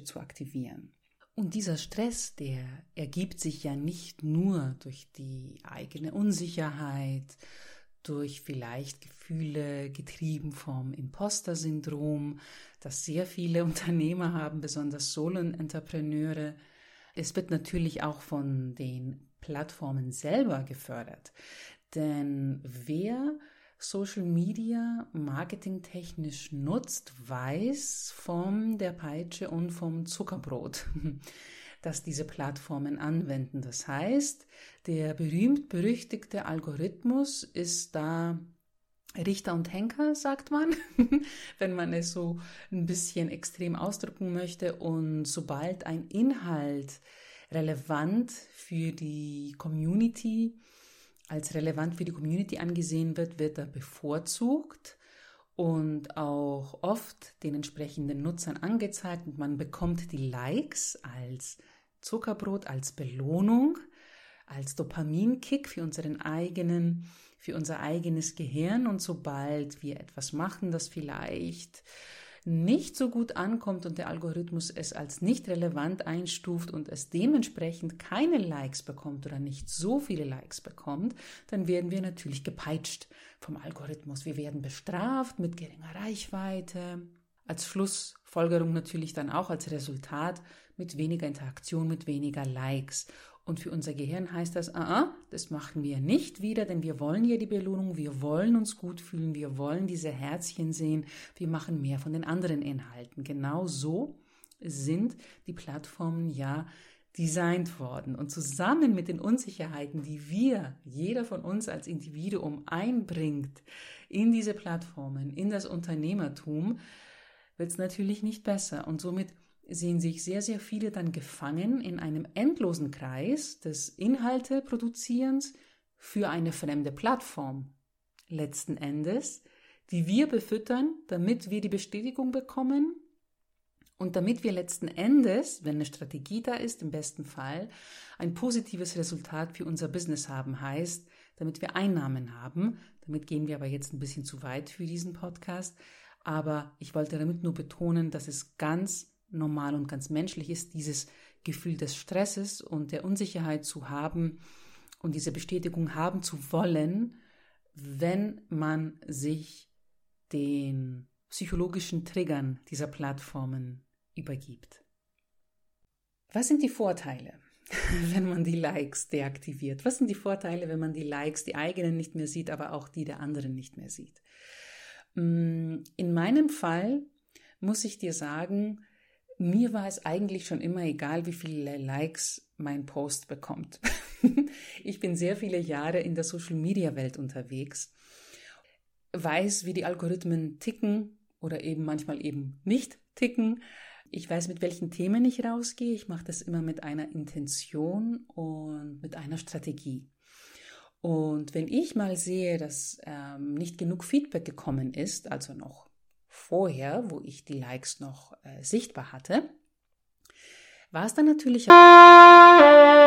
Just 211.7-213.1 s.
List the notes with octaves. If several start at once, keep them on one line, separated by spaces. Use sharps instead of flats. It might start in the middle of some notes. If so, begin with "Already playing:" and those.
Already playing: F4
D4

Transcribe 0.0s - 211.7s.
zu aktivieren. Und dieser Stress, der ergibt sich ja nicht nur durch die eigene Unsicherheit, durch vielleicht Gefühle getrieben vom Imposter-Syndrom, das sehr viele Unternehmer haben, besonders Solo-Entrepreneure. Es wird natürlich auch von den Plattformen selber gefördert. Denn wer Social Media marketingtechnisch nutzt, weiß vom der Peitsche und vom Zuckerbrot, dass diese Plattformen anwenden. Das heißt, der berühmt-berüchtigte Algorithmus ist da Richter und Henker, sagt man, wenn man es so ein bisschen extrem ausdrücken möchte. Und sobald ein Inhalt relevant für die Community, als relevant für die Community angesehen wird, wird er bevorzugt und auch oft den entsprechenden Nutzern angezeigt und man bekommt die Likes als Zuckerbrot, als Belohnung, als Dopaminkick für unseren eigenen, für unser eigenes Gehirn. Und sobald wir etwas machen, das vielleicht nicht so gut ankommt und der Algorithmus es als nicht relevant einstuft und es dementsprechend keine Likes bekommt oder nicht so viele Likes bekommt, dann werden wir natürlich gepeitscht vom Algorithmus. Wir werden bestraft mit geringer Reichweite. Als Schlussfolgerung natürlich dann auch als Resultat mit weniger Interaktion, mit weniger Likes. Und für unser Gehirn heißt das, ah, ah, das machen wir nicht wieder, denn wir wollen ja die Belohnung, wir wollen uns gut fühlen, wir wollen diese Herzchen sehen, wir machen mehr von den anderen Inhalten. Genau so sind die Plattformen ja designt worden. Und zusammen mit den Unsicherheiten, die wir, jeder von uns als Individuum einbringt in diese Plattformen, in das Unternehmertum, wird es natürlich nicht besser. Und somit sehen sich sehr, sehr viele dann gefangen in einem endlosen Kreis des Inhalteproduzierens für eine fremde Plattform. Letzten Endes, die wir befüttern, damit wir die Bestätigung bekommen und damit wir letzten Endes, wenn eine Strategie da ist, im besten Fall, ein positives Resultat für unser Business haben, heißt, damit wir Einnahmen haben, damit gehen wir aber jetzt ein bisschen zu weit für diesen Podcast, aber ich wollte damit nur betonen, dass es ganz normal und ganz menschlich ist, dieses Gefühl des Stresses und der Unsicherheit zu haben und diese Bestätigung haben zu wollen, wenn man sich den psychologischen Triggern dieser Plattformen übergibt. Was sind die Vorteile, wenn man die Likes deaktiviert? Was sind die Vorteile, wenn man die Likes, die eigenen nicht mehr sieht, aber auch die der anderen nicht mehr sieht? Mm, in meinem Fall muss ich dir sagen, mir war es eigentlich schon immer egal, wie viele Likes mein Post bekommt. ich bin sehr viele Jahre in der Social-Media-Welt unterwegs, weiß, wie die Algorithmen ticken oder eben manchmal eben nicht ticken. Ich weiß, mit welchen Themen ich rausgehe. Ich mache das immer mit einer Intention und mit einer Strategie. Und wenn ich mal sehe, dass ähm, nicht genug Feedback gekommen ist, also noch vorher, wo ich die Likes noch äh, sichtbar hatte, war es dann natürlich